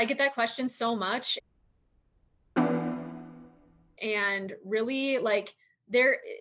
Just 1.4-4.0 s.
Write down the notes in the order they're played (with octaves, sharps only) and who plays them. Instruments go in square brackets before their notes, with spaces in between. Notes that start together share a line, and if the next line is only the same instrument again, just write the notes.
[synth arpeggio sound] E3 B3 D4 E4